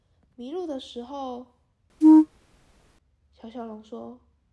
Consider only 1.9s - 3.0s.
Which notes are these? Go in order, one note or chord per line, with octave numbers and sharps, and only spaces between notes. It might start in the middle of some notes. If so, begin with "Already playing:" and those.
D#4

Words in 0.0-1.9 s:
迷路的时候，